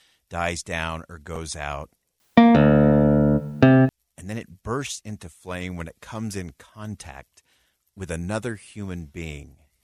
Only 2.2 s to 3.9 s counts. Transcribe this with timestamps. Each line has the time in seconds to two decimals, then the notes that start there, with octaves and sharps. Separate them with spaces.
2.37 A#3
2.55 D2
3.62 C3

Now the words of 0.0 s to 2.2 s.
dies down or goes out,